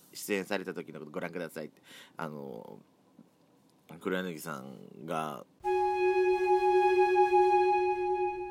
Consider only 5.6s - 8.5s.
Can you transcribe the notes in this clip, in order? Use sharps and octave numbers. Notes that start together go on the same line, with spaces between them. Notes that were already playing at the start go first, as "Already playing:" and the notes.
F#4 G#5